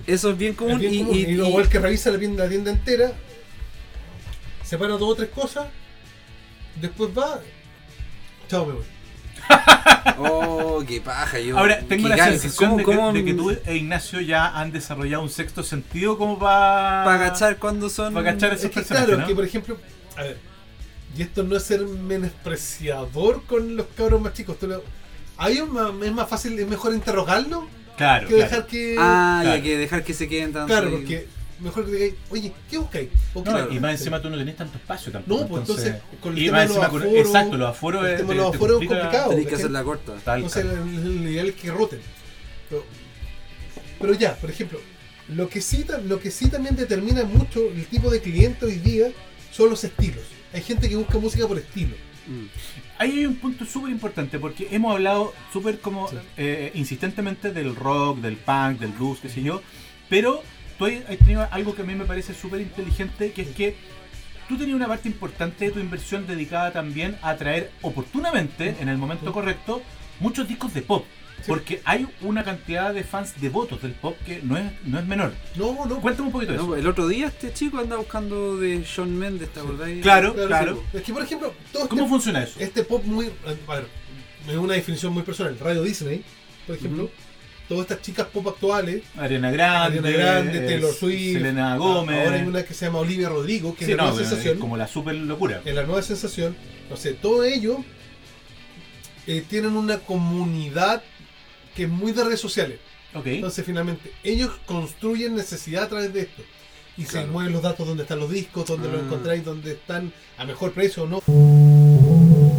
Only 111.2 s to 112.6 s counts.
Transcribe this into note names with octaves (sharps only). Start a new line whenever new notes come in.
D3
C3
D3
E3
D3